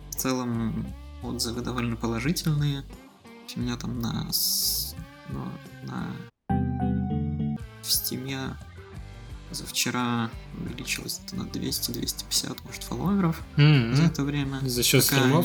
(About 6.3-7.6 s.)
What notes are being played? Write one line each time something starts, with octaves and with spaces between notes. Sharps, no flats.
E2 C3 G3 B3 G5
E2 C3 G3 B3 F#5
E2 D3 A3
D3 A3